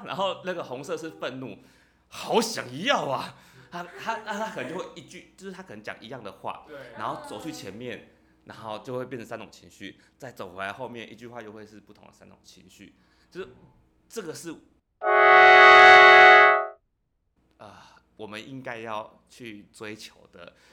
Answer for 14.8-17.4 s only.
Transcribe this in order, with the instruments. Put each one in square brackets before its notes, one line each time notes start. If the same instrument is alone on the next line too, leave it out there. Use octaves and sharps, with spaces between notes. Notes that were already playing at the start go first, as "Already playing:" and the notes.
[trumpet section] F#4 G#4 C#5 D#5 E5 F#5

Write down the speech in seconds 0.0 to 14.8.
然后那个红色是愤怒，好想要啊！他他那他可能就会一句，就是他可能讲一样的话，对，然后走去前面，然后就会变成三种情绪，再走回来后面一句话又会是不同的三种情绪，就是这个是啊、